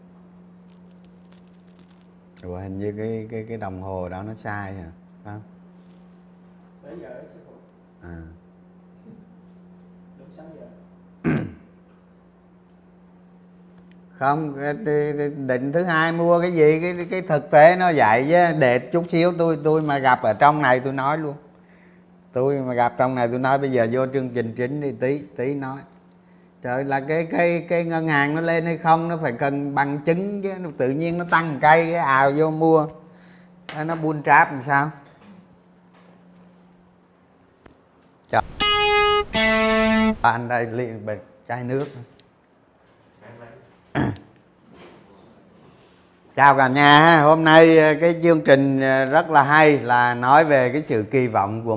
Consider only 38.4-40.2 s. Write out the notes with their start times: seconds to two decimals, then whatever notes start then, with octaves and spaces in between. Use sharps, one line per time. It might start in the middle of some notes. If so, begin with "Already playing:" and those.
38.62 G#4
39.36 A3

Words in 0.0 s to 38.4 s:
Ủa, hình như cái cái cái đồng hồ đó nó sai hả? Không à. Không định thứ hai mua cái gì? Cái cái thực tế nó vậy chứ. Để chút xíu tôi tôi mà gặp ở trong này tôi nói luôn. Tôi mà gặp trong này tôi nói bây giờ vô chương trình chính đi tí tí nói trời, là cái cái cái ngân hàng nó lên hay không, nó phải cần bằng chứng chứ tự nhiên nó tăng cây, cái ào vô mua. Nó buôn tráp làm sao? Cho